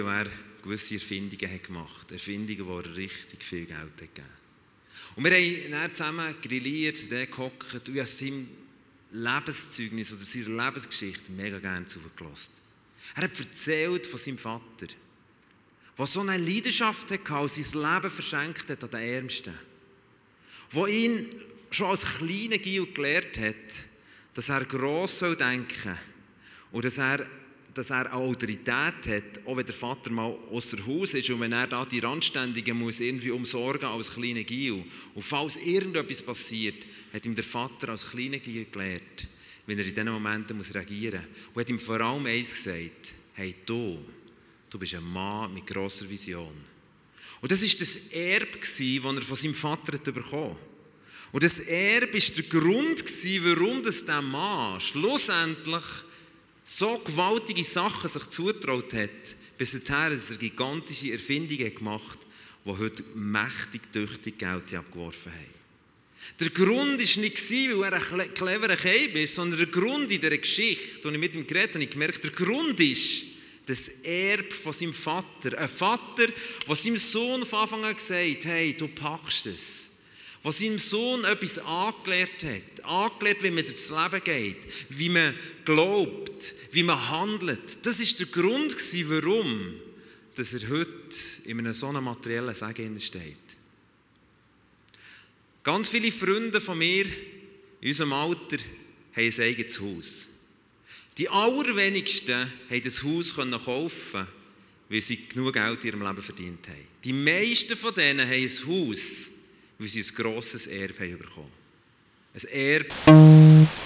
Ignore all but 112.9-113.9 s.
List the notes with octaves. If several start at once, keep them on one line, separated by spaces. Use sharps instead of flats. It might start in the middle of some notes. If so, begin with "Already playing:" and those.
D#3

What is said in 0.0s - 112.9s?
weil er gewisse Erfindungen gemacht hat. Erfindungen, die er richtig viel Geld gegeben Und wir haben dann zusammen grilliert, der gehockt und ich seinem Lebenszeugnis oder seiner Lebensgeschichte mega gerne zugelassen. Er hat erzählt von seinem Vater, der so eine Leidenschaft hatte und sein Leben verschenkt hat an den Ärmsten. Wo ihn schon als kleiner Gil gelehrt hat, dass er gross denken soll und dass er, dass er Autorität hat, auch wenn der Vater mal außer Haus ist und wenn er da die Randständigen muss irgendwie umsorgen als kleiner Gil. Und falls irgendetwas passiert, hat ihm der Vater als kleiner Gil gelehrt, wenn er in diesen Momenten muss reagieren muss. Und hat ihm vor allem eins gesagt, hey du, du bist ein Mann mit grosser Vision. Und das war das Erbe, das er von seinem Vater bekommen hat. Und das Erbe war der Grund, warum dieser Mann schlussendlich so gewaltige Sachen sich zutraut hat, bis dahin, dass er gigantische Erfindungen gemacht die heute mächtig tüchtig Geld abgeworfen haben. Der Grund war nicht, weil er ein cleverer Keib ist, sondern der Grund in dieser Geschichte, und ich mit ihm geredet habe, ich gemerkt, der Grund ist das Erb von seinem Vater. Ein Vater, der seinem Sohn von Anfang an gesagt hat, hey, du packst es. Was seinem Sohn etwas angelehrt hat. Angelehrt, wie man durchs Leben geht, wie man glaubt, wie man handelt. Das ist der Grund, warum dass er heute in einem so einem materiellen Segen steht. Ganz viele Freunde von mir in unserem Alter haben ein eigenes Haus. Die allerwenigsten haben das Haus kaufen weil sie genug Geld in ihrem Leben verdient haben. Die meisten von denen haben ein Haus, weil sie ein grosses Erbe haben bekommen. Ein Erbe